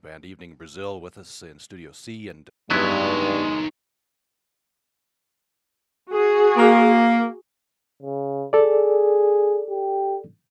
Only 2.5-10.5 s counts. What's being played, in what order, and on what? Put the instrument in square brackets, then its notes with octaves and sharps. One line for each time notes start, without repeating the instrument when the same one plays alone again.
[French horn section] G2 [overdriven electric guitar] D#3 C#5 [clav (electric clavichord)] F#3 B3 E4 [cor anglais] G#3
[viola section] F#4 G#4
[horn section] A#3
[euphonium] C#3
[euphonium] G#4 [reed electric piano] A4 D5
[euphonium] G4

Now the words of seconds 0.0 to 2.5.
band Evening Brazil with us in Studio C, and